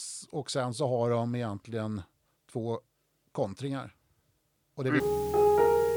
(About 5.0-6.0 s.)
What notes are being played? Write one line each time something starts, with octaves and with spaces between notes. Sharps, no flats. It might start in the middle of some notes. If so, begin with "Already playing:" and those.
Already playing: D#2 C#3 F#3 G#4
G#4
A#4